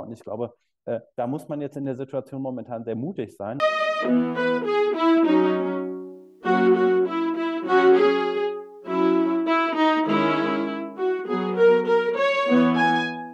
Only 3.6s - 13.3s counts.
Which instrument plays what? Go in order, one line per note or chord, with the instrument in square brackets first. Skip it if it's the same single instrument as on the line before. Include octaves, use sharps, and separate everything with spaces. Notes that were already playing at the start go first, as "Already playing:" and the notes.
Already playing: [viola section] D#5
E3 B3
B4
G#4
E4
F#3 C#4 D#4
F#3 A#3 C#4 F#4
F#4
E4
E4
F#3 C#4 F#4
G#4
F#3 C#4 E4
E4
D#4
D#3 G#3 C#4 E4
F#4
F#3 B3 G#4
A#4
A#4
C#5
E3 B3
G#5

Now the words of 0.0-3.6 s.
Und ich glaube, äh, da muss man jetzt in der Situation momentan sehr mutig sein.